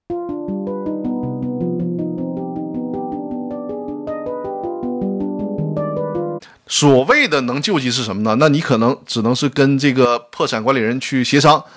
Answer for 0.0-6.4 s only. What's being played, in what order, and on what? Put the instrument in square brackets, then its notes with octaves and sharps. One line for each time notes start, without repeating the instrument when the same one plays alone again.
[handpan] F4
D4
G3
B4
D#4
B3
C3
B3
F3
F3
D#4
C4
G4
D#4
B3
G4
D4
B3
D5
G#4
D4
D#5
B4
G4
F4
B3
G3
D4
G#3
D#3
D5
B4
F4